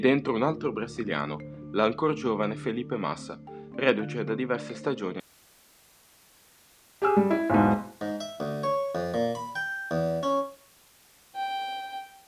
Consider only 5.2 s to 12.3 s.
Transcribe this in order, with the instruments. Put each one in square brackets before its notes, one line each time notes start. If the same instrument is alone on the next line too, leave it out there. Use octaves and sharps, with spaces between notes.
[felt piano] G4 G#4 E6
G3
E4
B1 E2 G#2
[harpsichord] G#2
E5
D2
C#5
F2
A#2
B5
G5
E2
C#4
[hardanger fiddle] G5